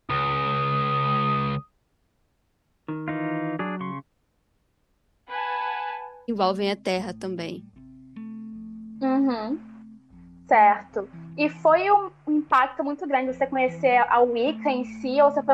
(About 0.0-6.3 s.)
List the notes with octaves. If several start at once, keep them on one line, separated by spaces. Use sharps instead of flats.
C#2 D#6
D#3
E3 D#4 F4
F#3 D4 G#4
C#3 C6 C#6
B4 F#5 G#5 A5